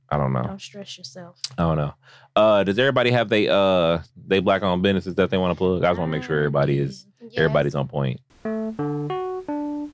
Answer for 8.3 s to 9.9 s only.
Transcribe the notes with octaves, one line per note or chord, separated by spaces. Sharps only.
A3
D3
F#4
D4